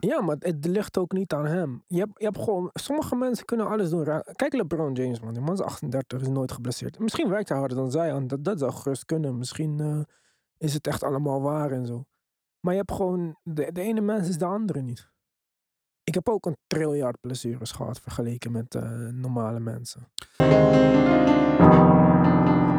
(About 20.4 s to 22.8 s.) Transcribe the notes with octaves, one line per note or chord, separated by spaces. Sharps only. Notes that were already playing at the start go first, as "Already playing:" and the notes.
Already playing: D2 C3 D#3 C4
G#3
C4
D4
F4
D#4
D4
F1 F2 D#3 G3 B3
D4
D4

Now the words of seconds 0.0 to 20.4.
Ja, maar het ligt ook niet aan hem. Je hebt, je hebt gewoon, sommige mensen kunnen alles doen. Kijk LeBron James, man. Die man is 38, is nooit geblesseerd. Misschien werkt hij harder dan zij aan. Dat, dat zou gerust kunnen. Misschien is het echt allemaal waar en zo. Maar je hebt gewoon, de, de ene mens is de andere niet. Ik heb ook een triljard blessures gehad vergeleken met eh, normale mensen.